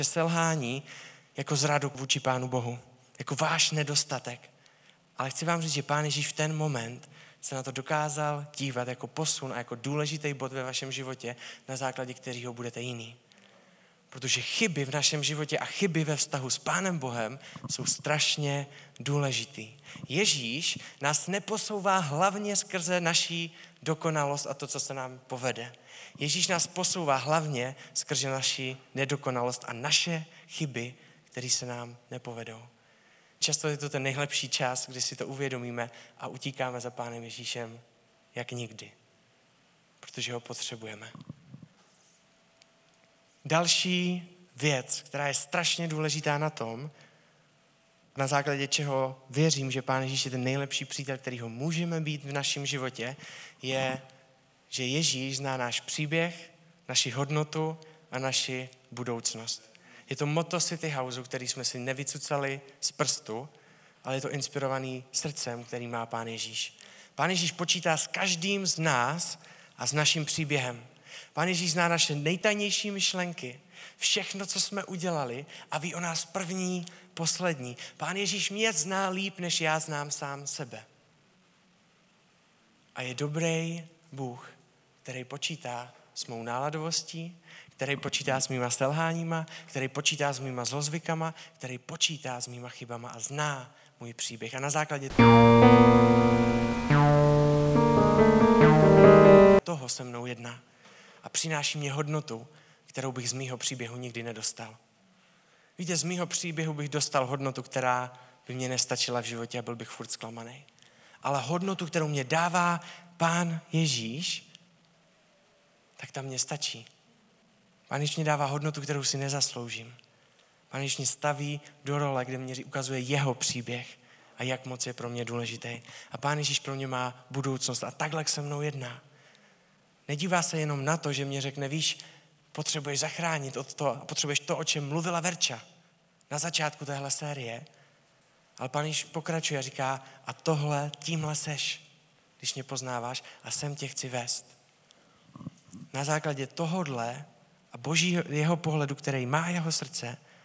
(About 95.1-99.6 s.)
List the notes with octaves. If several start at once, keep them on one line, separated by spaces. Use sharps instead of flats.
A#2 A#3
B3
D3
A#3
G#3
A3
A#3
D#3 A3
G3
G3
G#3
G3